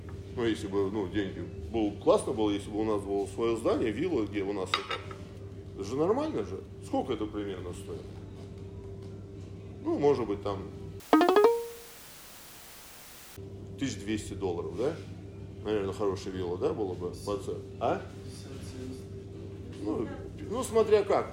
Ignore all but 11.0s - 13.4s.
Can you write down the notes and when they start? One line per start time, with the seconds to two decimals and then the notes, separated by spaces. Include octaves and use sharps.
11.13 D#4
11.21 F4
11.29 F#4
11.36 G#4
11.44 A#4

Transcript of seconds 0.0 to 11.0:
Ну, если бы, ну, деньги, было классно было, если бы у нас было свое здание, вилла, где у нас это, это же нормально же. Сколько это примерно стоит? Ну, может быть, там